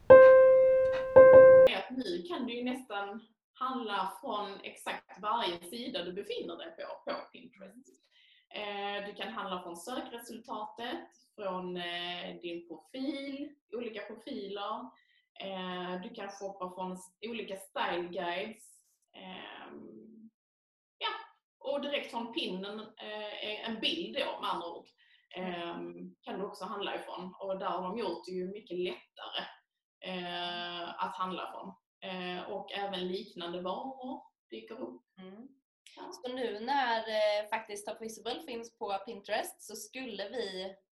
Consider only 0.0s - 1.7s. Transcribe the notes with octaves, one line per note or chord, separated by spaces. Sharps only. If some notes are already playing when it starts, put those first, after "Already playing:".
C5
C5
C5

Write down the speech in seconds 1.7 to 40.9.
är att nu kan du ju nästan handla från exakt varje sida du befinner dig på, på Pinterest. Eh, du kan handla från sökresultatet, från eh, din profil, olika profiler. Eh, du kan shoppa från olika style guides. Ehm, ja, och direkt från pinnen, en bild då med andra ord ehm, kan du också handla ifrån. Och där har de gjort det ju mycket lättare att handla från. Eh, och även liknande varor dyker upp. Mm. Ja. Så nu när eh, faktiskt Top Visible finns på Pinterest så skulle vi